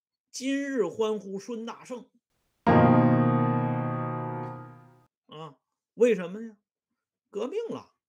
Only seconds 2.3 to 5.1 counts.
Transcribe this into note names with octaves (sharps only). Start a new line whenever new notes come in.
B2 D#3 F3 A#3